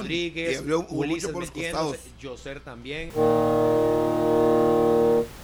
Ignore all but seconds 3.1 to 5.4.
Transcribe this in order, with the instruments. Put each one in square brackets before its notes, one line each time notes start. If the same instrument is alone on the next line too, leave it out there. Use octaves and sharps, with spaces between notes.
[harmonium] A#2 D#3